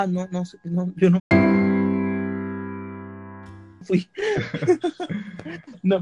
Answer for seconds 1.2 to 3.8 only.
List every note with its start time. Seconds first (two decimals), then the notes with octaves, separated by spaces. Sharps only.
1.31 G2 C4 E4 C7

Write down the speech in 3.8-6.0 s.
fui. no,